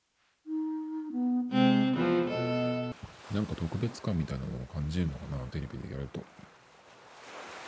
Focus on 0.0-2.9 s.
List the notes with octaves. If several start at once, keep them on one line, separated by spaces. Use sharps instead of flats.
D#4
B3
C3 G#3 C4
E2 E3 F3 F4
B2 A4 D#5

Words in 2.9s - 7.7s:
なんか特別感みたいなのを感じるのかなテレビでやると。